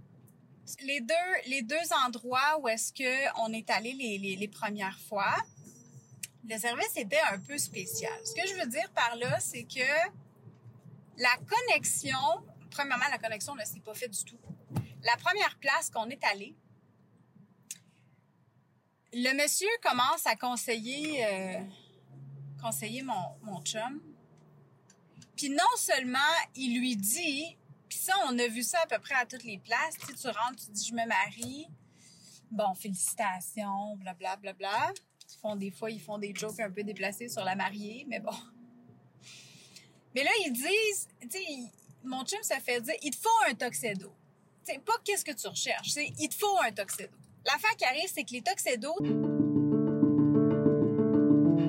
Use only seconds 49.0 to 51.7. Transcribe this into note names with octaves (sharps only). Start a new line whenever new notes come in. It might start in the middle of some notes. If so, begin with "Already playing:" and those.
Already playing: D3
A3
D4
D3
D3
A3
D4
D3
D3
A3
D4
D3
D3
A3
D4
D3
E3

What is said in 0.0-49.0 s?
Les deux, les deux endroits où est-ce que on est allé les, les, premières fois, le service était un peu spécial. Ce que je veux dire par là, c'est que la connexion, premièrement, la connexion ne s'est pas faite du tout. La première place qu'on est allé, le monsieur commence à conseiller, euh, conseiller mon, mon chum. Puis non seulement il lui dit, ça, on a vu ça à peu près à toutes les places. Tu, sais, tu rentres, tu dis je me marie. Bon, félicitations, bla bla bla bla. Ils font des fois, ils font des jokes un peu déplacés sur la mariée, mais bon. Mais là, ils disent, tu sais, mon chum se fait dire, il te faut un tuxedo. Tu sais, pas qu'est-ce que tu recherches, c'est il te faut un tuxedo. L'affaire qui arrive, c'est que les tuxedos,